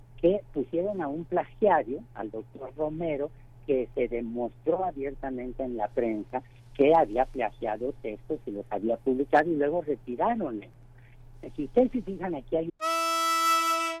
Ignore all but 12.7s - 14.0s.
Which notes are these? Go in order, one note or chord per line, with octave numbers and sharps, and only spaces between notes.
E4 E5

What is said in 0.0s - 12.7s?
Que pusieron a un plagiario, al doctor Romero, que se demostró abiertamente en la prensa que había plagiado textos y los había publicado y luego retiraron. Si ustedes se fijan, aquí hay